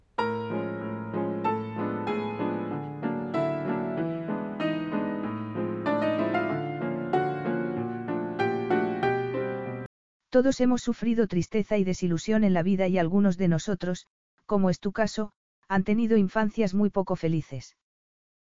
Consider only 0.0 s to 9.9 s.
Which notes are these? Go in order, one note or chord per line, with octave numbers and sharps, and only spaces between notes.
A2 A#4 A#5
F3 G#3 C#4
A2
F3 G#3 C#4
A2 A4 A5
F3 G#3 B3 D4
A2 G#4 G#5
F3 G#3 B3 D4
D3
F#3 A#3 D4
D3 E4 E5
F#3 A#3 D4
E3
G#3 B3 D4
E3 D#4 D#5
G#3 B3 D4
A2
F3 G#3 C4
A2 D4 D5
D#4 D#5
F3 G#3 C4 E4 E5
F4 F5
D3
F3 A#3 C#4
D3 F#4 F#5
F3 A#3 C#4
A#2
F3 A3 D4
A#2 G4 G5
F3 A3 D4 F#4 F#5
B2 G4 G5
G3 C4
B2